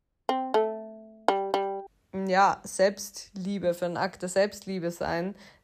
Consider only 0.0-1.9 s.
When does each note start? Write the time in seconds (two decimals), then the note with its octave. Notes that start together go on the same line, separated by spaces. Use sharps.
0.29 C4
0.54 A3
1.28 G3
1.54 G3